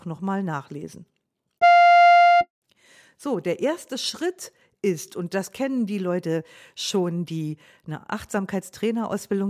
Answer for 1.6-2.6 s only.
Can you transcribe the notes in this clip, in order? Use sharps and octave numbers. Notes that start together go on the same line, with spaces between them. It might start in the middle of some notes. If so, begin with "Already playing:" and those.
F5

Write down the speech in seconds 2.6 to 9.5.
So, der erste Schritt ist. Und das kennen die Leute schon, die eine Achtsamkeitstrainerausbildung